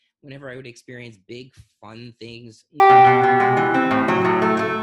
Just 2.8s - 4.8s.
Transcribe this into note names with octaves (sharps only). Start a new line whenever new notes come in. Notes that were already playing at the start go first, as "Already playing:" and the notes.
Already playing: G4
B2
B2
B2
G#3
E3
C4
A2
F#3
A2
A3
A3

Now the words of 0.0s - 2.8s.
whenever i would experience big fun things